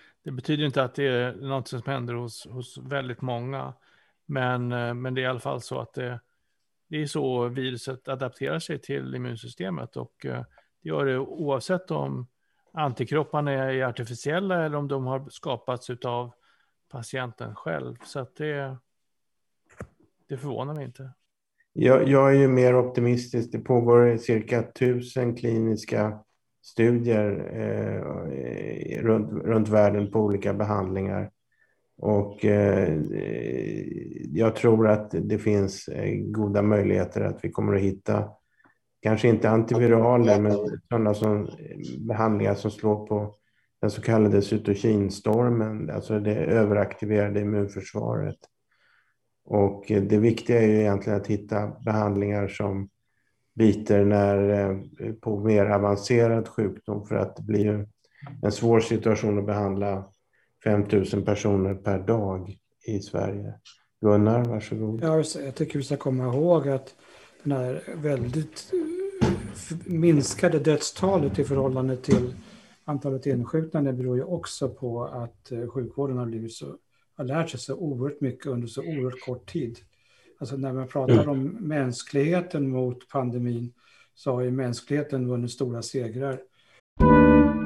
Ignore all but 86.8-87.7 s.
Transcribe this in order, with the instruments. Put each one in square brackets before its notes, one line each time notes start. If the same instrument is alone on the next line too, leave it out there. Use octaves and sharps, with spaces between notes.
[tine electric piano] D#2 [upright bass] A3 D#4 [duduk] D4 [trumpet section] B4